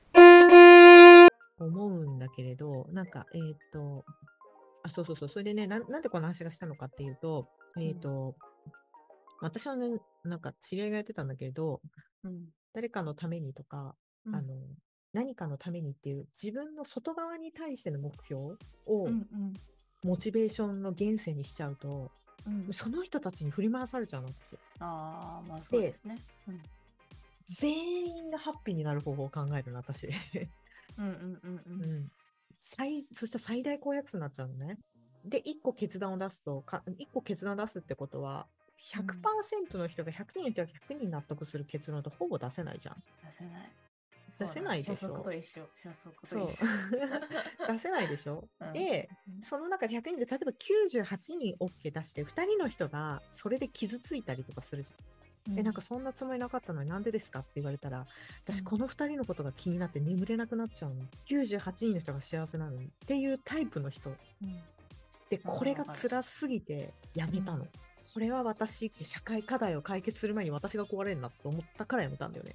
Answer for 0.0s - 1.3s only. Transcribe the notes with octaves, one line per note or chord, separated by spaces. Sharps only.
F4
F4